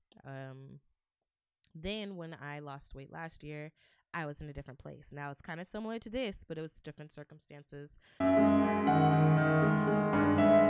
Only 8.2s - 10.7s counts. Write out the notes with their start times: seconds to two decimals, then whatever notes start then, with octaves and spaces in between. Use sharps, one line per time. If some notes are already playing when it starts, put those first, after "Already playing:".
Already playing: F#2 E5
8.37 G#3
8.62 F#2
8.87 D#3 F#5
9.12 D#3
9.37 D#3
9.62 G#3
9.87 G#3
10.13 G2
10.38 G#3 E5